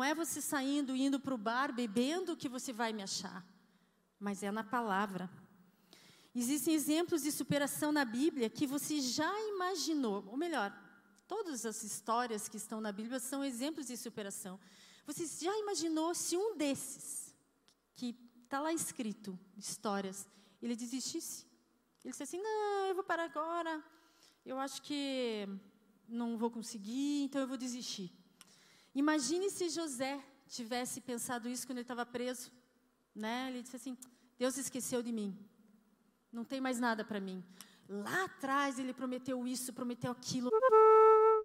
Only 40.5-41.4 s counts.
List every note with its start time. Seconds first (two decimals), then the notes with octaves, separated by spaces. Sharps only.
40.51 A4
40.61 C5
40.71 A4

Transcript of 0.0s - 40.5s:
é você saindo, indo para o bar, bebendo que você vai me achar. Mas é na palavra. Existem exemplos de superação na Bíblia que você já imaginou. Ou melhor, todas as histórias que estão na Bíblia são exemplos de superação. Você já imaginou se um desses, que está lá escrito, histórias, ele desistisse? Ele disse assim: Não, eu vou parar agora. Eu acho que não vou conseguir, então eu vou desistir. Imagine se José tivesse pensado isso quando ele estava preso. Né? Ele disse assim: Deus esqueceu de mim. Não tem mais nada para mim. Lá atrás ele prometeu isso, prometeu aquilo.